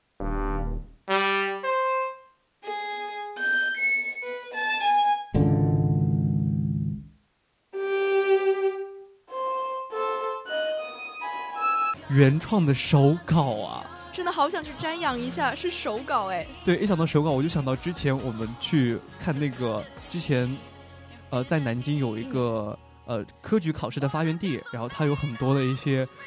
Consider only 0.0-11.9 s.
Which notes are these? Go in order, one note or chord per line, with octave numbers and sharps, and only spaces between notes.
D#1 G2
G3
C5
G#4
G6
C#7
B4
A5
G#5
G#1 C#2 D3
G4
C5
A4 C5
D#5 F#6
D#6
G#5 B5
G#5 E6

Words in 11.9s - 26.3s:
原创的手稿啊，真的好想去瞻仰一下，是手稿哎。对，一想到手稿，我就想到之前我们去看那个之前，呃，在南京有一个呃科举考试的发源地，然后它有很多的一些